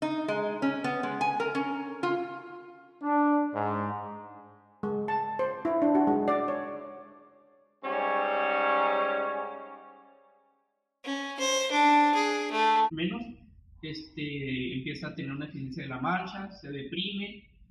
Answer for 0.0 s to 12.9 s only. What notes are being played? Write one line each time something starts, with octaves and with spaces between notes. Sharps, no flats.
D#4
G#3
C#4
B3
G#3
G#5
A#4
C#4
F4
D4
G#2
G#3
A5
C5
E4
D4
F#4
G#3
D5
C#5
G#2 G3 C#4
C#4
C5
D4
G#4
A3